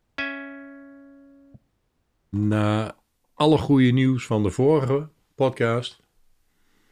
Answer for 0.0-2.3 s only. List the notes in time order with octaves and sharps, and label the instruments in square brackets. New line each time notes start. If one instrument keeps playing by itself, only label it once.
[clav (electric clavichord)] C#4 E5 G#5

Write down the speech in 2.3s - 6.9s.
na alle goede nieuws van de vorige podcast,